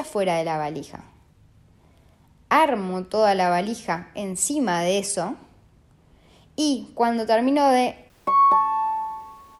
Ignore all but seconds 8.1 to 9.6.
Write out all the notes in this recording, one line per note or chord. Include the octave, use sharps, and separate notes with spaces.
C#6
A5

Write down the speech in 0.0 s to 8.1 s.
afuera de la valija. Armo toda la valija encima de eso y cuando termino de